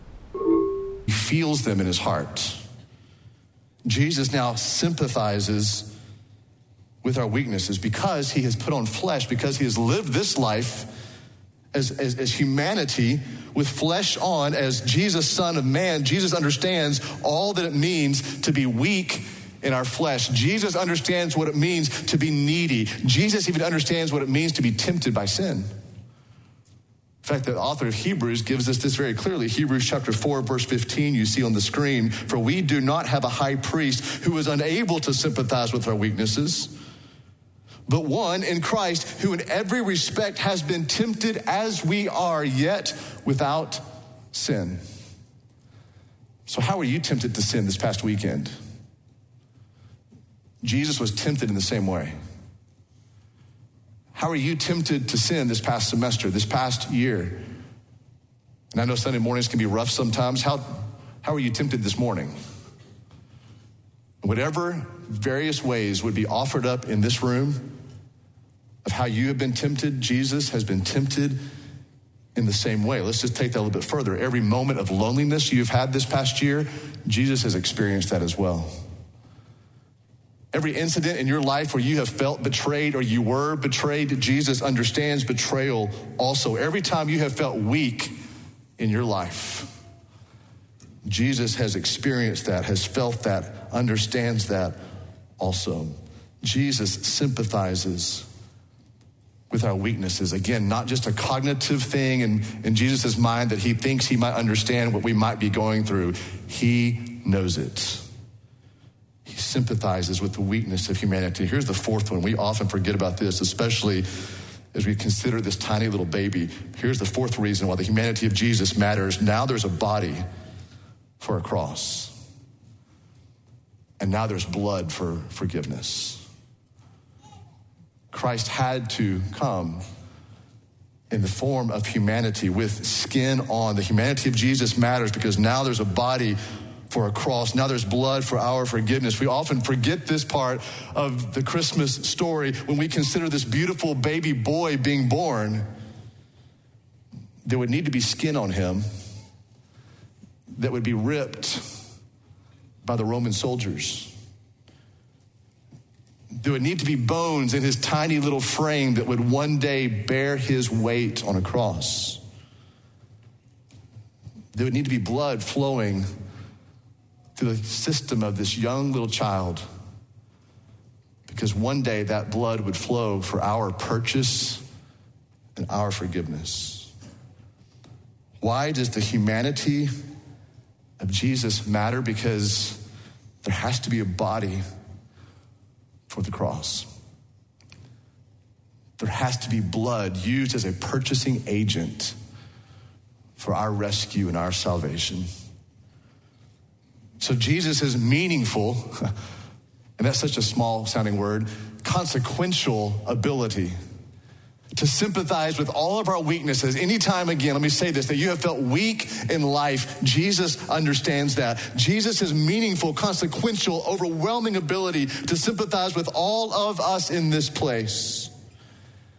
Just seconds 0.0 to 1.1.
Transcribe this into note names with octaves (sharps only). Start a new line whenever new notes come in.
G4
A4
E4
G4